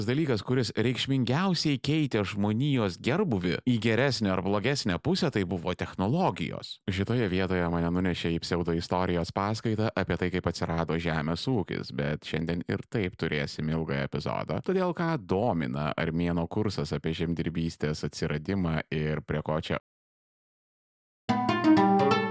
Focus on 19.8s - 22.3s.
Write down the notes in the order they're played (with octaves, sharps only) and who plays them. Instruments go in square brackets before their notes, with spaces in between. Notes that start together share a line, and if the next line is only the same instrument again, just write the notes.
[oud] B3
F4
D#4
G3
C#3
A4